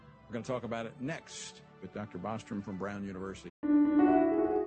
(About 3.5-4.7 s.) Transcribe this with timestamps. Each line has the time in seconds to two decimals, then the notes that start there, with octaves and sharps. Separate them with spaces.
3.63 D4
3.85 D4
3.99 F#4
4.08 E4
4.31 G#4
4.38 F#4
4.45 G#4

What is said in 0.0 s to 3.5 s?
We're going to talk about it next with Dr. Bostom from Brown University.